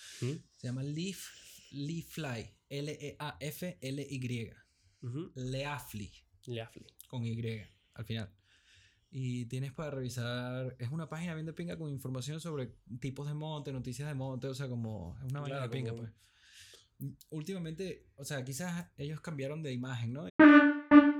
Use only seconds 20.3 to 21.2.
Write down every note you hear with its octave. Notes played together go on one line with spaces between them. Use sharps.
D#4
D4
D4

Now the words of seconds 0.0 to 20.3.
Mm. Se llama Leaf, Leafly, E L-E-A-F-L-Y. Ujú. Leafly, Leafly. con Y al final. Y tienes para revisar, es una página bien de pinga con información sobre tipos de monte, noticias de monte, o sea, como es una vaina Claro, de pinga, pues. Últimamente, o sea, quizás ellos cambiaron de imagen, ¿no?